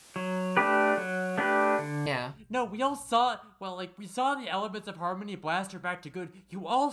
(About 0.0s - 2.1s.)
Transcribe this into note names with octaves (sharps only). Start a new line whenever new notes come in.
F#3
A3 D4 G4 B4
F#3
A3 D4 G4 B4
D3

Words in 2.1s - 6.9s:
Yeah. no, we all saw, well, like, we saw the elements of harmony blast her back to good. You all